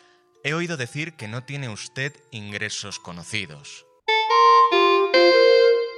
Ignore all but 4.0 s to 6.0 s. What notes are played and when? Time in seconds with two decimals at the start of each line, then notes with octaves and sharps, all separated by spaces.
4.08 A4 A5
4.30 A#4 C6
4.72 F4 G4
5.14 F4 C5
5.33 A#4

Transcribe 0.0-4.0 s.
He oído decir que no tiene usted ingresos conocidos